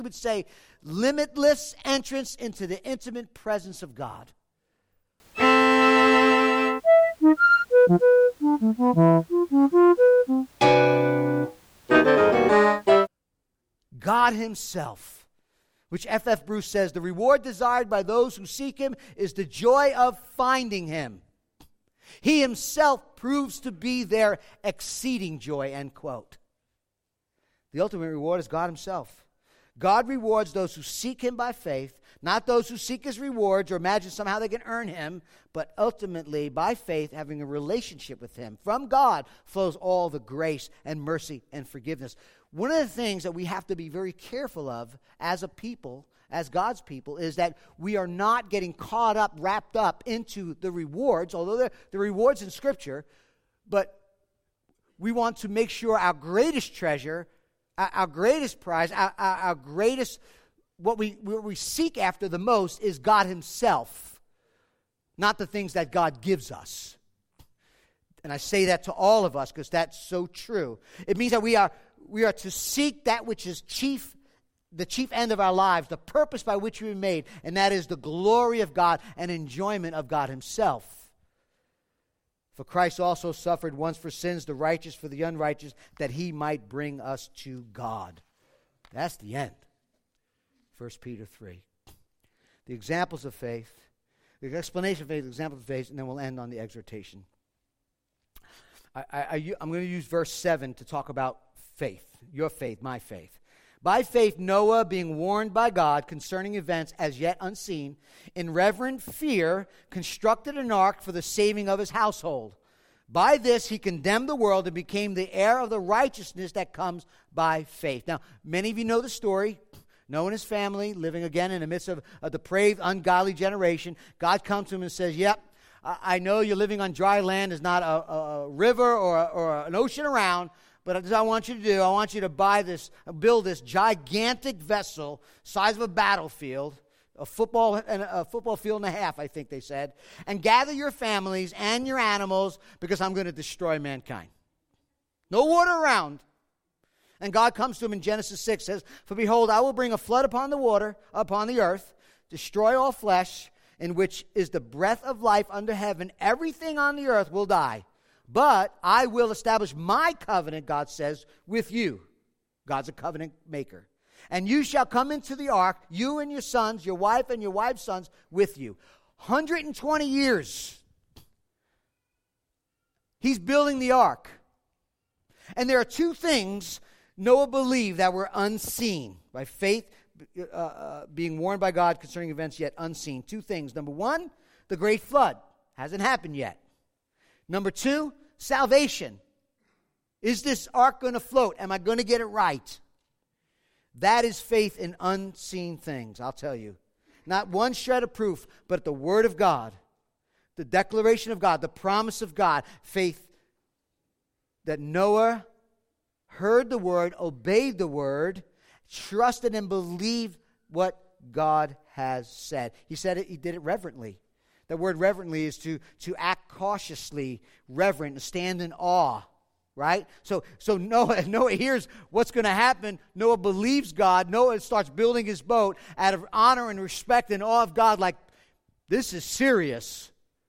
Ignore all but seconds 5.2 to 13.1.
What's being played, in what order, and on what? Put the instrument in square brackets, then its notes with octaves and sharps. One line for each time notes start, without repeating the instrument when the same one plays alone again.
[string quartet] C4 A4 E5 E6
[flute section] E5
D#4
F6
[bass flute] B4
F3
B4
D4
A3
B3
E3
F4
C#4
F4
B4
C4
[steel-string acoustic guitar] C3 D4 F#4 B4 D5 G#5
[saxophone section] D#2 B2 E3 D#4
D3 C4
F2 G#2 A#4 D#5
D#2 B2 G3 A#3 F#4
G#3 D4
G3 E5